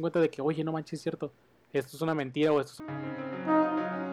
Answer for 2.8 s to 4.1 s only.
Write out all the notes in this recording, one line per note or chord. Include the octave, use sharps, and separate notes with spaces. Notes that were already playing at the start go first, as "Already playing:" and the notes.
Already playing: D#4
C#3
C4
C4
F#3
D#4 F4
F4
F#3
C#4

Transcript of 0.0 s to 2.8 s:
cuenta de que, oye, no manches, es cierto, esto es una mentira o esto es